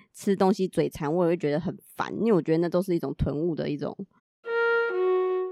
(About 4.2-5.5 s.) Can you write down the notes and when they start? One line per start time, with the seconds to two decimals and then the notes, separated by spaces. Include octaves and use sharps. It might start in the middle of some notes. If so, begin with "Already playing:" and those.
4.47 A#4
4.92 F#4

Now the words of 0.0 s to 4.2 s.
吃东西嘴馋，我也会觉得很烦，因为我觉得那都是一种囤物的一种